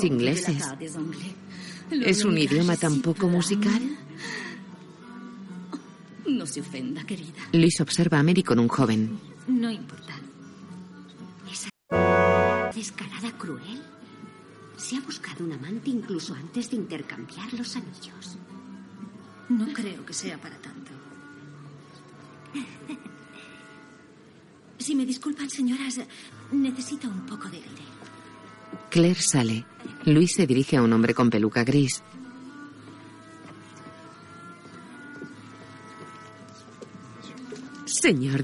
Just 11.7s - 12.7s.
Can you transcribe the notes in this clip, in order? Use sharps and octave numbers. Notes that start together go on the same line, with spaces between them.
F#2 F3 F#3 A3 B3 C#5